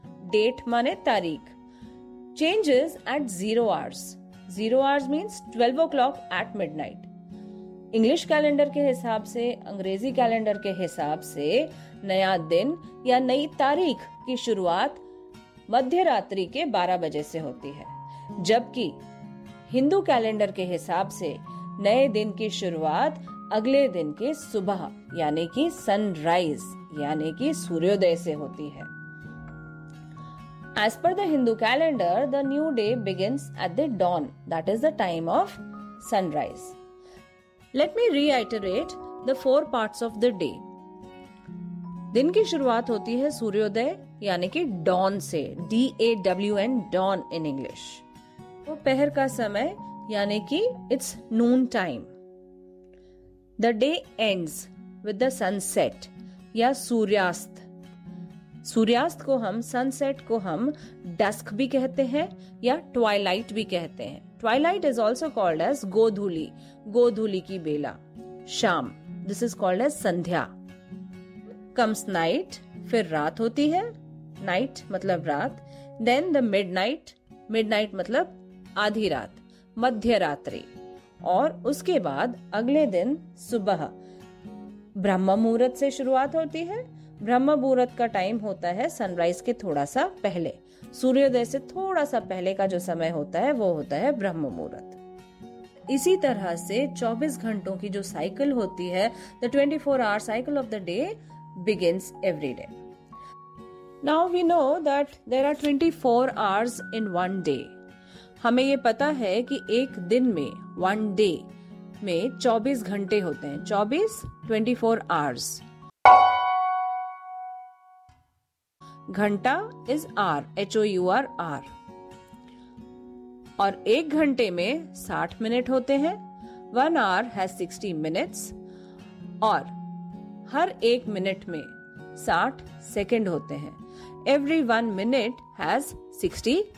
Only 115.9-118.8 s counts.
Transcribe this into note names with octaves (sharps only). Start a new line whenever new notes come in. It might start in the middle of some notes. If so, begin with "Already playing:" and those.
F#5 B5 C#6